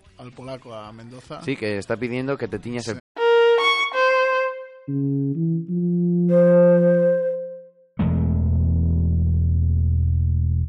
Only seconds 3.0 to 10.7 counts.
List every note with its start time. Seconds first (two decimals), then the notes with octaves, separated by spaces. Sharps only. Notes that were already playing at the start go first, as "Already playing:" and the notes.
3.18 A#4
3.61 C#6
3.95 C5
4.88 C#3
5.36 E3
5.69 F3
6.30 C5
7.99 E1 E2 G#3 A3